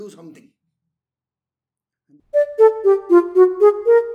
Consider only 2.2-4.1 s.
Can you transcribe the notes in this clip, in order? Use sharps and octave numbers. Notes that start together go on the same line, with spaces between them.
D5
A4
G4
F4
F#4
G#4
A#4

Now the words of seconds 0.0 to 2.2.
do something. And